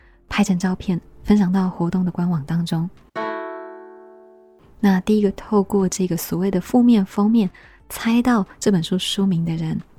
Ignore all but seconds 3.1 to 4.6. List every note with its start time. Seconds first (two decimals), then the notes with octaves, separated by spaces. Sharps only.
3.16 A3 E4 F#4